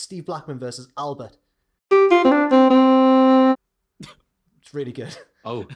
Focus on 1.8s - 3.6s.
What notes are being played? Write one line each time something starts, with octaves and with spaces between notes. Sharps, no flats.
G4
F4
C4
D4
C4
C4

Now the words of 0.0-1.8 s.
Steve Blackman versus Albert.